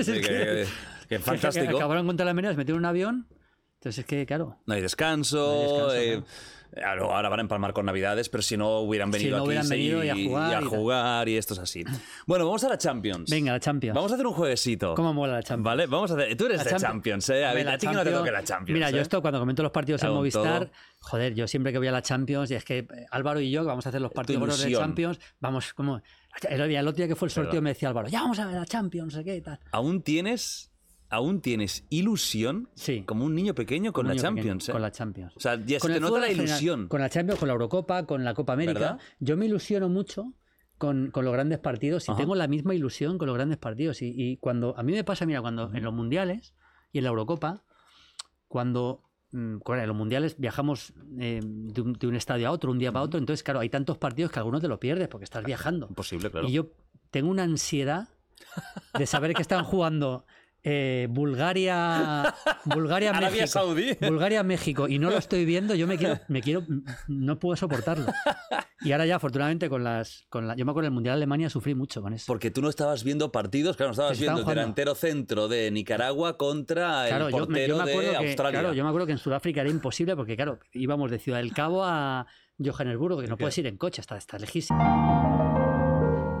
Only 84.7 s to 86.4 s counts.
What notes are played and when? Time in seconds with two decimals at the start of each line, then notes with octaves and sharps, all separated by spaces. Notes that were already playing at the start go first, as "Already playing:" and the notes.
Already playing: D#2 D#3 A#3 G5 A#5
84.80 F5
84.85 D#3 G5
85.09 F1 F5
85.24 D#5
85.32 A#3
85.39 D#5
85.55 A#3 C5
85.79 D#2 C5
86.01 G3 A#4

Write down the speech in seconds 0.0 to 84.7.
sí, que- que, que fantástico. Acabaron contra la Menas, metieron un avión. Entonces es que, claro. No hay descanso. No hay descanso, eh, ahora- Ahora van a empalmar con Navidades, pero si no hubieran Si venido no aquí hubieran venido y a jugar y, a jugar y esto es así. Bueno, vamos a la Champions. Venga, la Champions. Vamos a hacer un jueguecito. ¿Cómo mola la Champions? Vale, vamos a hacer. Tú eres La de Champions- Champions, ¿eh? A, ver, la a ti que no te toque la Champions. Mira, yo ¿eh? esto cuando comento los partidos en Movistar, todo. joder, yo siempre que voy a la Champions, y es que eh, Álvaro y yo, que vamos a hacer los partidos de. Champions, vamos como. El, otro día- el otro día que fue el sorteo me decía Álvaro, ya vamos a ver la Champions, no sé qué y tal. Aún tienes. Aún tienes ilusión Sí. como un niño pequeño con Un la Champions. pequeño, ¿eh? Con la Champions. O sea, ya se Con te el nota la general, ilusión. Con la Champions, con la Eurocopa, con la Copa América. ¿Verdad? Yo me ilusiono mucho con, con los grandes partidos y Ajá. tengo la misma ilusión con los grandes partidos. Y, y cuando a mí me pasa, mira, cuando en los mundiales y en la Eurocopa, cuando mm, en los mundiales viajamos eh, de, un, de un estadio a otro, un día para otro, entonces, claro, hay tantos partidos que algunos te lo pierdes porque estás viajando. Imposible, claro. Y yo tengo una ansiedad de saber que están jugando eh, Bulgaria, Bulgaria, Arabia México, Saudí. Bulgaria, México, y no lo estoy viendo, yo me quiero, me quiero, no puedo soportarlo. Y ahora ya, afortunadamente, con las, con la, yo me acuerdo el Mundial de Alemania sufrí mucho con eso. Porque tú no estabas viendo partidos, claro, no estabas viendo el delantero centro de Nicaragua contra Claro, el yo, me- portero yo me de que, Australia. claro, yo me acuerdo que en Sudáfrica era imposible porque, claro, íbamos de Ciudad del Cabo a Johannesburgo, que no puedes ir en coche, está, está lejísimo.